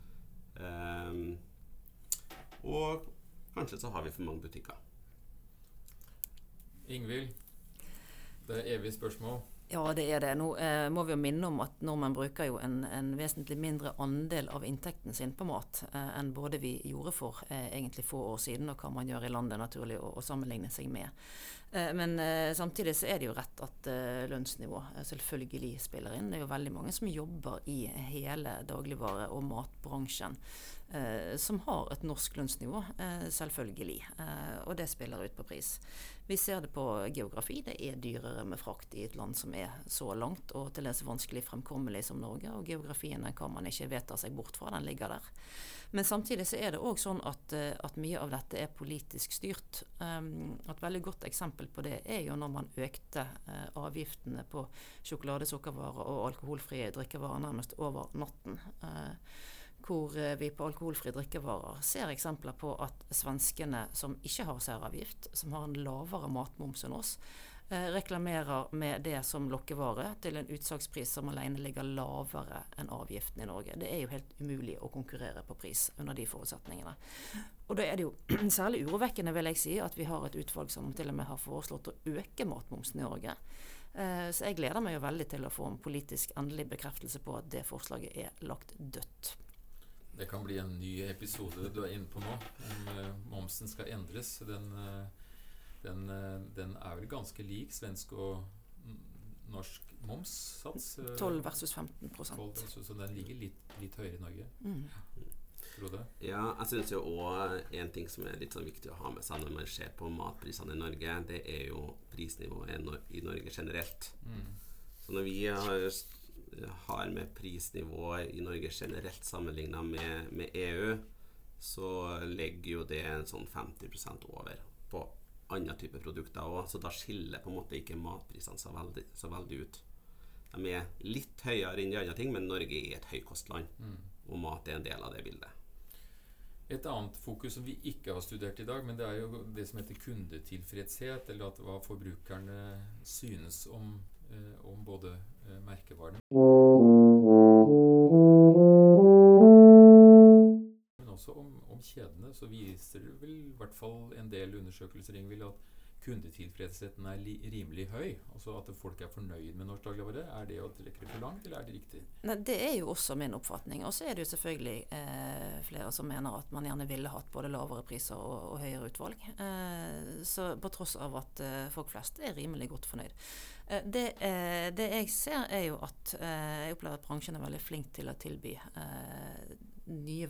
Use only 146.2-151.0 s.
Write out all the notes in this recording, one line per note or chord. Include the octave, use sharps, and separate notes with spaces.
C3
A#2
A2
D3
E3
F3
G3
A3